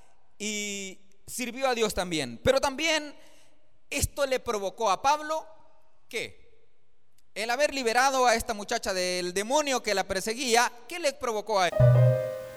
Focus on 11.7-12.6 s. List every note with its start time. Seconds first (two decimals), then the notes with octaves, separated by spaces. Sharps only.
11.72 D#5
11.79 B2 B4 D5
11.95 C5 D#5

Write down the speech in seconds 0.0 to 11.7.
y sirvió a Dios también. Pero también esto le provocó a Pablo ¿qué? El haber liberado a esta muchacha del demonio que la perseguía, ¿qué le provocó a